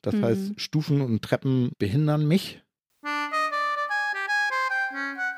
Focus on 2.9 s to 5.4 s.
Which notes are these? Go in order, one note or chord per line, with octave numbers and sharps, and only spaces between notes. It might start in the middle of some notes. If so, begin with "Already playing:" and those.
D4
D#5
D5
D5
G#5
G4
G#5
C5
G5
C#4
F#5